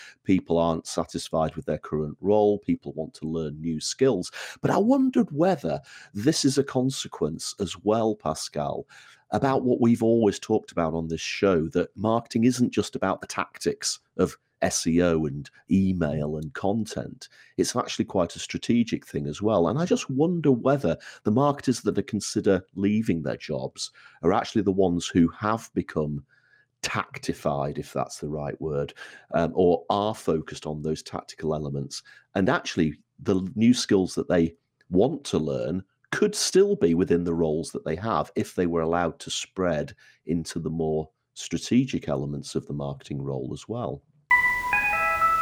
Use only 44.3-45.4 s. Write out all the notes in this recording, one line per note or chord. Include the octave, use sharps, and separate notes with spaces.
B5
G#5
E5
E6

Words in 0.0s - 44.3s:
people aren't satisfied with their current role, people want to learn new skills. But I wondered whether this is a consequence as well, Pascal, about what we've always talked about on this show that marketing isn't just about the tactics of SEO and email and content. It's actually quite a strategic thing as well. And I just wonder whether the marketers that are consider leaving their jobs are actually the ones who have become tactified, if that's the right word, um, or are focused on those tactical elements. And actually, the new skills that they want to learn could still be within the roles that they have if they were allowed to spread into the more strategic elements of the marketing role as well.